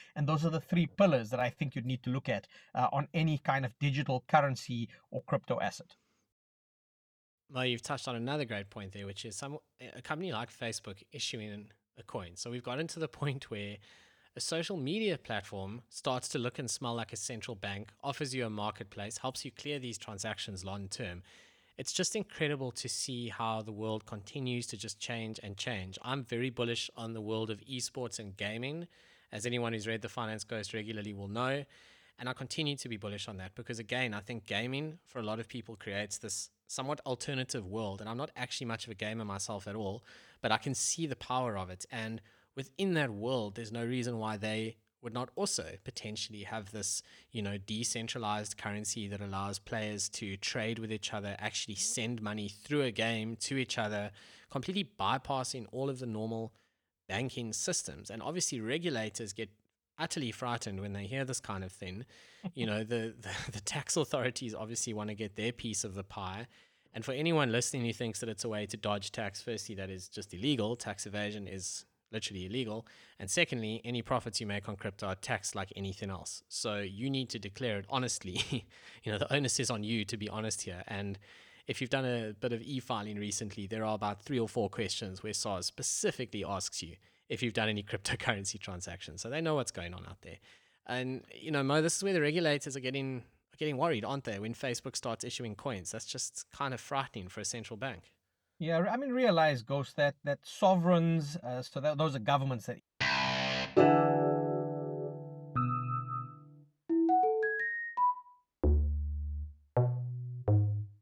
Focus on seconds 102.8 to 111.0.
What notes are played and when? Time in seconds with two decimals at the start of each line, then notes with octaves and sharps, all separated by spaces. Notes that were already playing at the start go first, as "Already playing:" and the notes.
103.01 C2
103.77 D3 E3 F#4 G#4 D5
105.56 B2 D#6 E6
106.89 E4
107.09 F#5
107.23 A4
107.43 G#6
107.59 A#6
107.97 B5
108.64 D2
109.77 B2
110.48 G#2